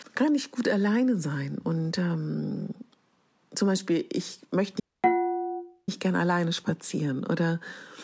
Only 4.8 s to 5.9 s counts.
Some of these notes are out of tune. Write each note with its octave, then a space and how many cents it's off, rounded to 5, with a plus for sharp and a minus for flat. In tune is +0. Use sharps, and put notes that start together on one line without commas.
F4 +0 F#5 +0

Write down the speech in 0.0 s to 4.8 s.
gar nicht gut alleine sein. Und ähm, zum Beispiel, ich möchte